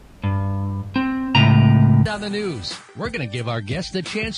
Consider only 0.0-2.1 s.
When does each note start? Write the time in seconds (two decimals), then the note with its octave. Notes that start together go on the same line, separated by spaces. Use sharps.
0.23 G2
0.96 C4
1.35 C#2 A2 C3 A#5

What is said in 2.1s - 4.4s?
on the news. We're going to give our guests the chance